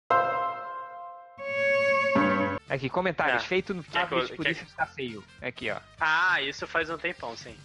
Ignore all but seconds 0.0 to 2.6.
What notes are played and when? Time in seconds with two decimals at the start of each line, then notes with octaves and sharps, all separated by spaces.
0.10 C5 F5 E6
1.42 C#5
2.15 G2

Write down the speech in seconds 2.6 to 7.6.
Aqui, comentários. Ah. Feito no Chaves, por isso está feio. Aqui, ó. Ah, isso faz um tempão, sim.